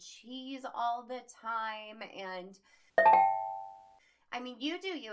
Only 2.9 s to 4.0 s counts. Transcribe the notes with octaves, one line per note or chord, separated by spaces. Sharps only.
E5
A5
G5